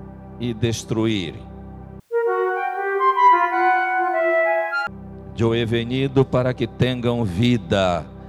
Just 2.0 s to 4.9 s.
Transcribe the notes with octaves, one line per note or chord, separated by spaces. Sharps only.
A#4
F#4
G5
G4
C6
B5
F4
F#5
F4
E5
G#5
F6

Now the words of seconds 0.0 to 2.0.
e destruir.